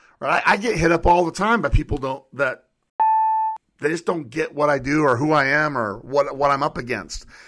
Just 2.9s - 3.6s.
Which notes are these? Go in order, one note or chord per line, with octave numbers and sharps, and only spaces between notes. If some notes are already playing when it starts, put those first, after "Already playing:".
A5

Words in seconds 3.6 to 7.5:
they just don't get what I do or who I am or what what I'm up against.